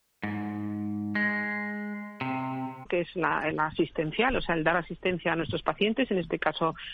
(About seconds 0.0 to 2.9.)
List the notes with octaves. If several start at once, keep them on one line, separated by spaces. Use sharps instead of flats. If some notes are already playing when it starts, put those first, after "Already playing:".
G#2
G#3
C3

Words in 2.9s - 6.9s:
que es la, asistencial, o sea, el dar asistencia a nuestros pacientes, en este caso